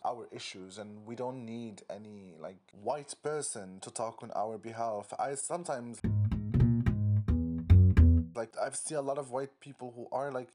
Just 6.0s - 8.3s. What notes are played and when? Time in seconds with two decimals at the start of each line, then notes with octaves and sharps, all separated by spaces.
6.04 G#2
6.31 G#2
6.54 B2
6.60 A#2
6.86 G#2
7.28 E2
7.70 F#2
7.97 E2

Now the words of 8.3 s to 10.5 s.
like I've seen a lot of white people people who are like